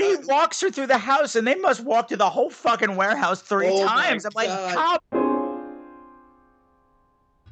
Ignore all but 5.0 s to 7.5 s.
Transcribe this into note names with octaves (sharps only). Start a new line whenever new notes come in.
C4 D4 F4 G#4 C5 C#5